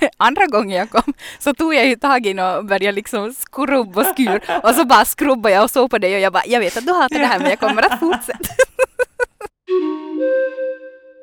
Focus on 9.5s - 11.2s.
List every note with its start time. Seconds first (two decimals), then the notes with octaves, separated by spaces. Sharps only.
9.68 F#4
9.80 D#4
10.19 C5